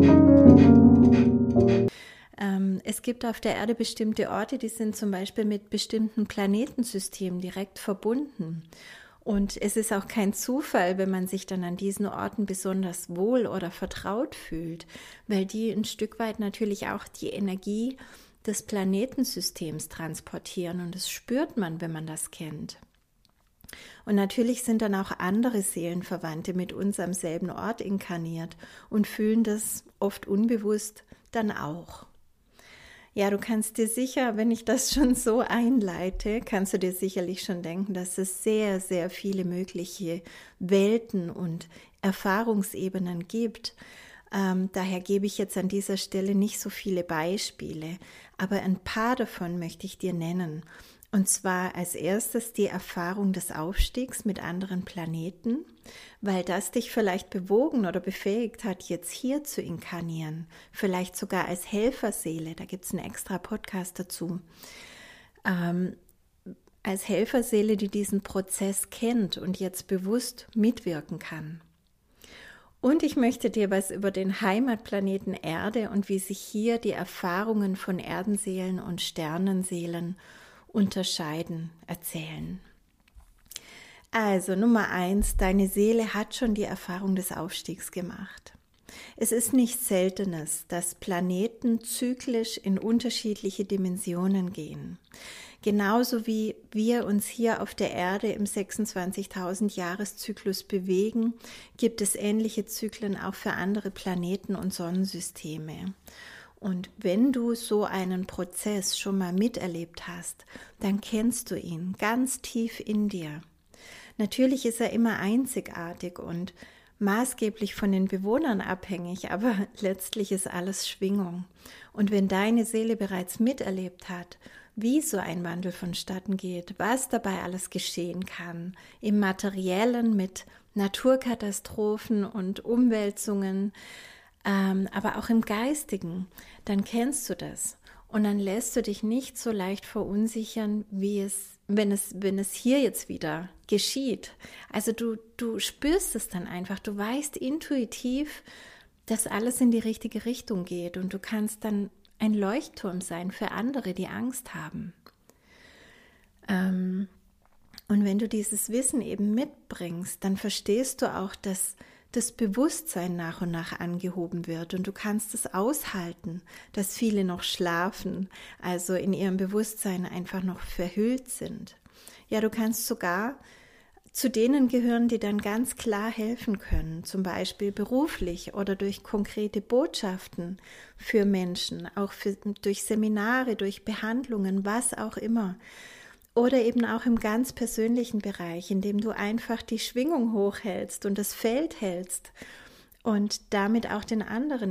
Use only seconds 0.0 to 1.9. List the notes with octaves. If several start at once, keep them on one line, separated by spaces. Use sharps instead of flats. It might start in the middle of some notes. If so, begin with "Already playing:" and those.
Already playing: F#2 C#3 E3 G#3
D#4
C#4
F#2 D3 G3 A#3 B3
A#3
B3
B2 G3 A#3
A#2 G3 A#3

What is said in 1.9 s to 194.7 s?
Ähm, es gibt auf der Erde bestimmte Orte, die sind zum Beispiel mit bestimmten Planetensystemen direkt verbunden. Und es ist auch kein Zufall, wenn man sich dann an diesen Orten besonders wohl oder vertraut fühlt, weil die ein Stück weit natürlich auch die Energie des Planetensystems transportieren und das spürt man, wenn man das kennt. Und natürlich sind dann auch andere Seelenverwandte mit uns am selben Ort inkarniert und fühlen das oft unbewusst dann auch. Ja, du kannst dir sicher, wenn ich das schon so einleite, kannst du dir sicherlich schon denken, dass es sehr, sehr viele mögliche Welten und Erfahrungsebenen gibt. Ähm, daher gebe ich jetzt an dieser Stelle nicht so viele Beispiele, aber ein paar davon möchte ich dir nennen. Und zwar als erstes die Erfahrung des Aufstiegs mit anderen Planeten, weil das dich vielleicht bewogen oder befähigt hat, jetzt hier zu inkarnieren, vielleicht sogar als Helferseele, da gibt's einen extra Podcast dazu, ähm, als Helferseele, die diesen Prozess kennt und jetzt bewusst mitwirken kann. Und ich möchte dir was über den Heimatplaneten Erde und wie sich hier die Erfahrungen von Erdenseelen und Sternenseelen unterscheiden, erzählen. Also Nummer eins, deine Seele hat schon die Erfahrung des Aufstiegs gemacht. Es ist nichts Seltenes, dass Planeten zyklisch in unterschiedliche Dimensionen gehen. Genauso wie wir uns hier auf der Erde im 26.000 Jahreszyklus bewegen, gibt es ähnliche Zyklen auch für andere Planeten und Sonnensysteme. Und wenn du so einen Prozess schon mal miterlebt hast, dann kennst du ihn ganz tief in dir. Natürlich ist er immer einzigartig und maßgeblich von den Bewohnern abhängig, aber letztlich ist alles Schwingung. Und wenn deine Seele bereits miterlebt hat, wie so ein Wandel vonstatten geht, was dabei alles geschehen kann, im materiellen mit Naturkatastrophen und Umwälzungen, ähm, aber auch im Geistigen, dann kennst du das. Und dann lässt du dich nicht so leicht verunsichern, wie es, wenn es, wenn es hier jetzt wieder geschieht. Also du, du spürst es dann einfach. Du weißt intuitiv, dass alles in die richtige Richtung geht und du kannst dann ein Leuchtturm sein für andere, die Angst haben. Ähm, und wenn du dieses Wissen eben mitbringst, dann verstehst du auch, dass das Bewusstsein nach und nach angehoben wird und du kannst es aushalten, dass viele noch schlafen, also in ihrem Bewusstsein einfach noch verhüllt sind. Ja, du kannst sogar zu denen gehören, die dann ganz klar helfen können, zum Beispiel beruflich oder durch konkrete Botschaften für Menschen, auch für, durch Seminare, durch Behandlungen, was auch immer. Oder eben auch im ganz persönlichen Bereich, in dem du einfach die Schwingung hochhältst und das Feld hältst und damit auch den anderen